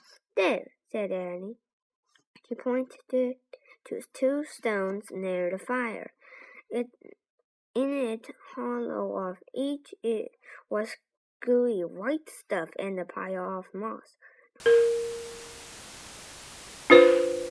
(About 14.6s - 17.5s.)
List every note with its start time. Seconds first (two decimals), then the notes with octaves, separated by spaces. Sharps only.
14.66 A#4
16.90 D4 F4 B4 C5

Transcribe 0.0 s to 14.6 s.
There, said Annie. She pointed to two stones near the fire. It, in it, hollow of each, it was gooey white stuff and a pile of moss.